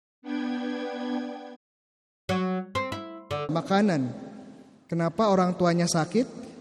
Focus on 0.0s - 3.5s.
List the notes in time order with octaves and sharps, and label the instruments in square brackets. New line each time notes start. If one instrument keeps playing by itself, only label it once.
[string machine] B3 D4 G5 G#6
[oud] F#3
C4
E4
D3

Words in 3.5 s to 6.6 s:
makanan. Kenapa orang tuanya sakit